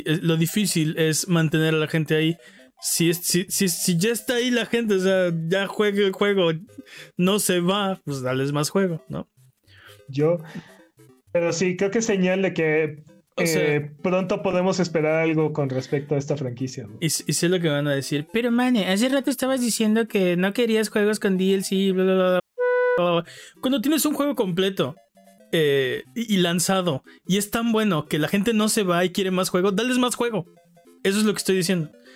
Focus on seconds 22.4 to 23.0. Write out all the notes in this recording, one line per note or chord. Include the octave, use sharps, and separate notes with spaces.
B4